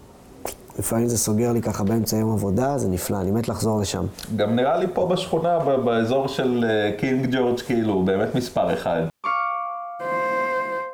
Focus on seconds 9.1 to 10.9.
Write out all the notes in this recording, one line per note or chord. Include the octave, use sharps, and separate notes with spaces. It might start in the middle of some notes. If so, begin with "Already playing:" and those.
F5 C#6 D6
C5